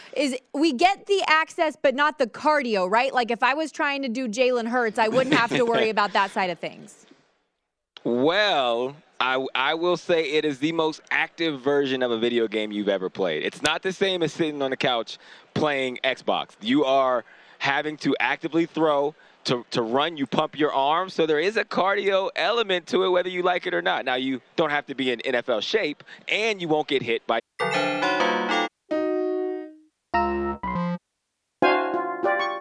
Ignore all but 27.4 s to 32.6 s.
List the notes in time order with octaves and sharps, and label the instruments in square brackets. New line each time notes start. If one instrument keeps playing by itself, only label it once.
[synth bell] D3 F3 F#3 A4 B6
D4 C5 E5 G#5 C7 E7
D#4 F#4 C#5 F#5 C6
G3 A#3 F4 F#4 B4 F5
D#4 F4 A4 F5 G5
[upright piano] D#4 [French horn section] F#4
[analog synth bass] C#2 [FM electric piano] F4 A#5 E6
[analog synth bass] B1 [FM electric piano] B5 C6
[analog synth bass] F3
[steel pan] D4 E4 F#4 C5 F5 G#5
F4
F4 G4 D5
C#6